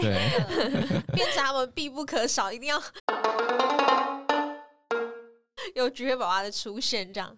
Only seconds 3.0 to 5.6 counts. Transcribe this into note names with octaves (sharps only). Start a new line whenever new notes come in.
A3
A3
A#3
B3
C4
D4
C#4
C4
C#4
D4
A#3